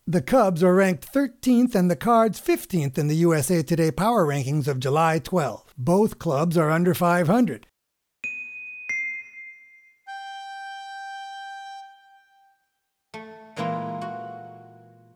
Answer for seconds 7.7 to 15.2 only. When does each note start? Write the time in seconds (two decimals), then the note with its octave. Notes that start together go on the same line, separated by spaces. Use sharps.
8.24 D#7
8.89 C7
10.08 G5 G6
13.14 A3
13.56 A#2 E3 G#3 A#3 E4 F4
14.01 F#4